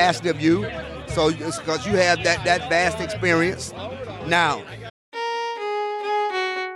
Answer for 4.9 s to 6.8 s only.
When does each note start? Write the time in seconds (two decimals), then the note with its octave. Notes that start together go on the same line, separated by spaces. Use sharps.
5.14 A#4
5.58 G#4
6.03 G#4
6.32 F#4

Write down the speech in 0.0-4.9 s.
ask it of you. So because you have that that vast experience. Now,